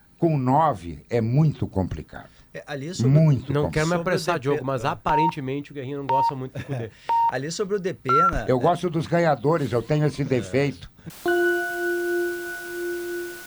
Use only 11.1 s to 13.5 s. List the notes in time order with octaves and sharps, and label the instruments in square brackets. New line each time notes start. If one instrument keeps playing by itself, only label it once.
[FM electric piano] F4 F#6